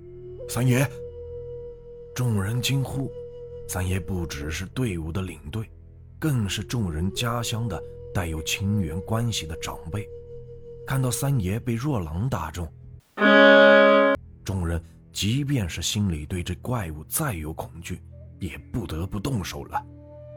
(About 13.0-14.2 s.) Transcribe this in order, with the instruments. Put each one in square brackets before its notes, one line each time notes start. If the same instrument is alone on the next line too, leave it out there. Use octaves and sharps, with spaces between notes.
[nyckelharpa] G#3 C#4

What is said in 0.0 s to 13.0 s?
三爷！众人惊呼。三爷不只是队伍的领队，更是众人家乡的带有亲缘关系的长辈。看到三爷被若狼打中，